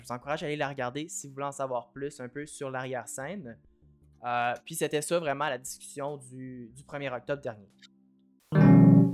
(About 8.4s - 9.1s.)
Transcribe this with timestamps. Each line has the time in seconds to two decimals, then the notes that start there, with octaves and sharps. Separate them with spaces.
8.52 D#3
8.55 G3
8.58 B2
8.61 C#4
8.64 F3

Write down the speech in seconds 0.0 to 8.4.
Je vous encourage à aller la regarder si vous voulez en savoir plus un peu sur l'arrière-scène. Euh, puis c'était ça vraiment la discussion du, du 1er octobre dernier.